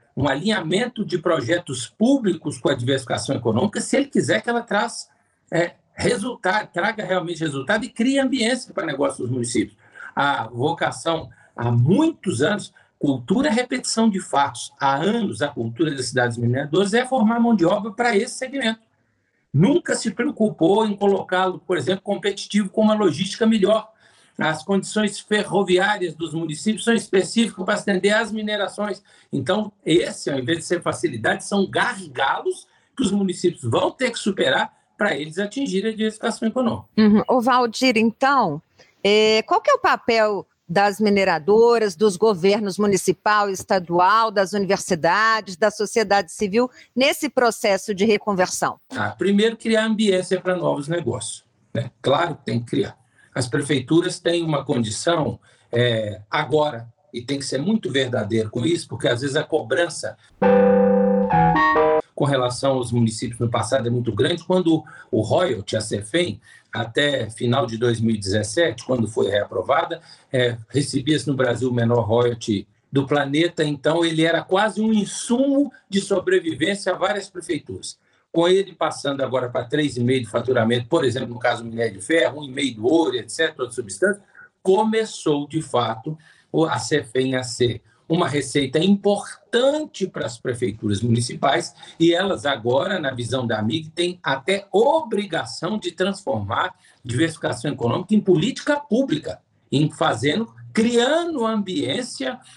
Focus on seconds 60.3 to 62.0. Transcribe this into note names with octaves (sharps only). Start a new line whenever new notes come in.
G3 B4 C5 G5 A5
A1 E3 F#5 G#5 A5
D#4 A#5 C#6 A#6
D#4 A#4 D#5 G5 B5 D6